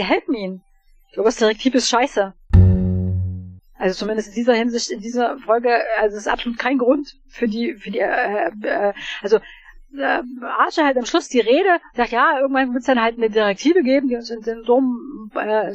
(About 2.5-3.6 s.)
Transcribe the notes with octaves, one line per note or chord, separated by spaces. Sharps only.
F#2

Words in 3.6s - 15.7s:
Also zumindest in dieser Hinsicht, in dieser Folge, also es ist absolut kein Grund für die, für die, äh, äh, also äh, Archer halt am Schluss die Rede, sagt, ja, irgendwann wird es dann halt eine Direktive geben, die uns in, in so, äh,